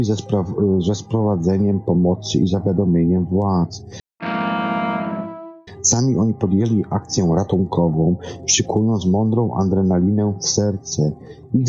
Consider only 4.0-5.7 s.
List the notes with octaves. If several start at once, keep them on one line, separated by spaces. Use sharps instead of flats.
F2 G#2 A#3 E4